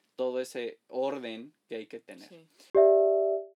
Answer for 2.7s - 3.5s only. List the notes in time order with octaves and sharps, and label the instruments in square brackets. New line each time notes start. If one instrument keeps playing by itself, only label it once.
[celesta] G4 D5 E5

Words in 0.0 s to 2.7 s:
todo ese orden que hay que tener